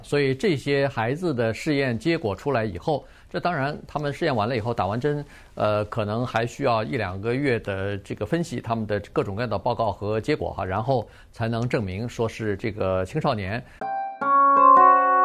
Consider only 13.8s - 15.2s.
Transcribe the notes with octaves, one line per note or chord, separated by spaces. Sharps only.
G5
C#4
C5
F#4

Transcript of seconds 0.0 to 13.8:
所以这些孩子的试验结果出来以后，这当然他们试验完了以后打完针，呃，可能还需要一两个月的这个分析他们的各种各样的报告和结果哈，然后才能证明说是这个青少年